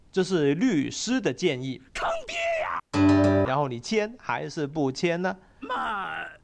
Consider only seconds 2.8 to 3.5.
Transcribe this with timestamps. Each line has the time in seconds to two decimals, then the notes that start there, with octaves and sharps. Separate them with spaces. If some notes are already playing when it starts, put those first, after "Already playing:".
2.93 G2 E4
3.09 G3
3.24 G3